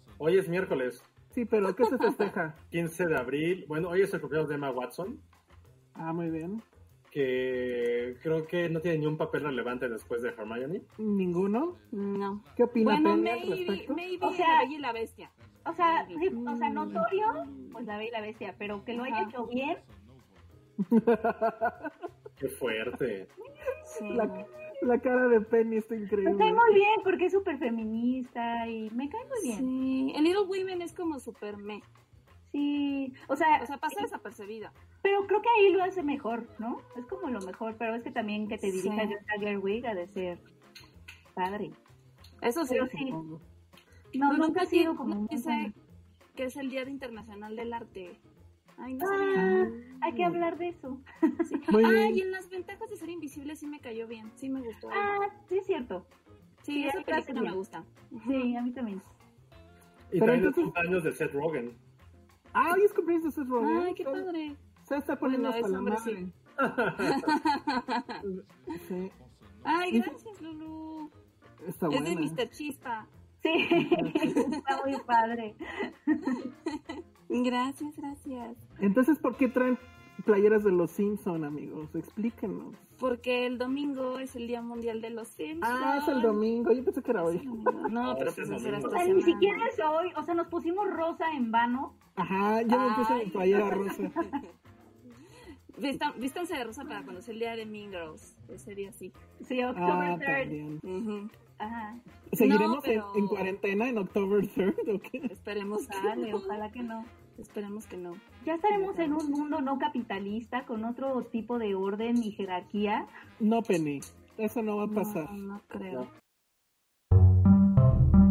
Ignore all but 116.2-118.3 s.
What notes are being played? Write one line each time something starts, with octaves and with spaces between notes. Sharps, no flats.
F#2
G3
C3
D#1
G3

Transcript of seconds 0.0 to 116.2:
Hoy es miércoles, Sí, pero ¿qué se festeja? 15 de abril. Bueno, hoy es el cumpleaños de Emma Watson, Ah, muy bien. Que creo que no tiene ni un papel relevante después de Hermione. ¿Ninguno? No. ¿Qué opina Bueno, Penny al maybe, respecto? maybe O sea- La Bella y la Bestia. O sea, sí, o sea, notorio, pues la ve y la bestia, pero que lo haya hecho bien, Qué fuerte. Sí. La, la cara de Penny está me increíble. cae muy bien porque es súper feminista y me cae muy bien. Sí, el Little Women es como super me. Sí, o sea, O sea, pasa desapercibida. Pero creo que ahí lo hace mejor, ¿no? Es como lo mejor, pero es que también que te dirija Sí. Greta Gerwig ha de ser padre. Eso sí. Pero sí, Supongo. no, No, nunca ha sido como no dice que es el Día Internacional del Arte. Ay, no Ah, hay que hablar de eso. Ay, y en las ventajas de ser invisible sí me cayó bien. Sí me gustó. Ah, sí es cierto. sí, sí, esa película me gusta. Sí, a mí también. Y Pero también los cumpleaños de Seth Rogen. Ah, hoy es cumpleaños de Seth Rogen. Ay, qué padre. Se está poniendo Bueno, hasta la madre. Sí, Ay, gracias, Lulu. está Es de Mr. Chispa. Sí, está muy padre. Gracias, gracias. Entonces, ¿por qué traen playeras de los Simpson, amigos? Explíquenos. Porque el domingo es el Día Mundial de los Simpsons. Ah, es el domingo. Yo pensé que era hoy. No, Ah, pero ese pues. O sea, ni siquiera es hoy, o sea, nos pusimos rosa en vano. Ajá, yo me puse mi playera rosa. Vista- vístanse de rosa para cuando sea el día de Mean Girls. Ese día sí. Sí, October Ah, 3rd. también. Ujú. Ajá. ¿Seguiremos No, pero- en, en cuarentena en October 3rd o qué? Esperemos que Dale, no. ojalá que no. Esperemos que no. Ya estaremos en un mundo no capitalista con otro tipo de orden y jerarquía. No, Penny. Eso no va a pasar. No, no creo.